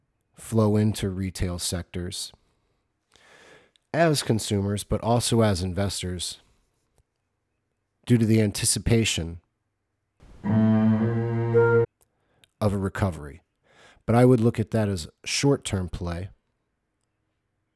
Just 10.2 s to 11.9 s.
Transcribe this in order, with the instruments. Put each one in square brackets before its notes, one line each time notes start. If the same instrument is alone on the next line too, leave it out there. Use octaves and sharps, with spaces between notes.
[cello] A2
A#2
[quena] A#4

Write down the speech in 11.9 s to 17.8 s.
of a recovery. But I would look at that as short term play.